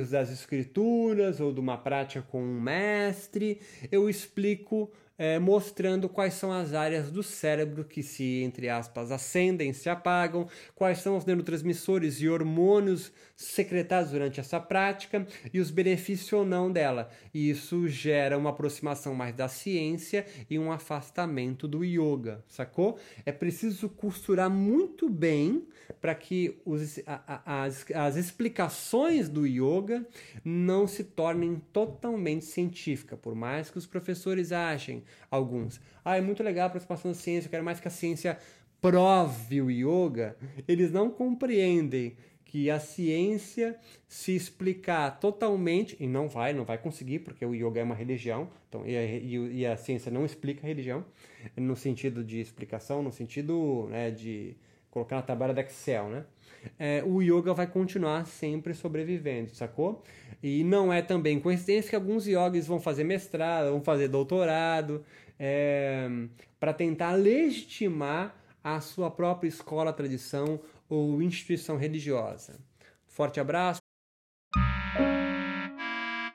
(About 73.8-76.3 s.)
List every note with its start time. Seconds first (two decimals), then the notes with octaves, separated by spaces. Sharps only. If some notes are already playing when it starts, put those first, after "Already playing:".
74.53 C2 F#3 G3 D#6
74.95 C#4 D#5
75.77 A#3 E4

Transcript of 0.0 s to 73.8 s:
das escrituras ou de uma prática com um mestre, eu explico é, mostrando quais são as áreas do cérebro que se, entre aspas, acendem, se apagam, quais são os neurotransmissores e hormônios secretados durante essa prática e os benefícios ou não dela. E isso gera uma aproximação mais da ciência e um afastamento do yoga, sacou? É preciso costurar muito bem para que os, a, a, as, as explicações do yoga não se tornem totalmente científicas, por mais que os professores achem alguns. Ah, é muito legal a aproximação da ciência, eu quero mais que a ciência prove o yoga. Eles não compreendem que a ciência se explicar totalmente, e não vai, não vai conseguir, porque o yoga é uma religião, então, e, a, e a ciência não explica a religião, no sentido de explicação, no sentido né, de colocar na tabela da Excel, né? É, o yoga vai continuar sempre sobrevivendo, sacou? E não é também coincidência que alguns yogis vão fazer mestrado, vão fazer doutorado, é, para tentar legitimar a sua própria escola, tradição ou instituição religiosa. Forte abraço,